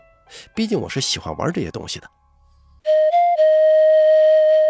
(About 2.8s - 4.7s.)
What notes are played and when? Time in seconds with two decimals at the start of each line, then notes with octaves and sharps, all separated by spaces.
2.86 D#5
3.11 F5
3.37 D#5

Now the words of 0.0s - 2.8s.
毕竟我是喜欢玩这些东西的。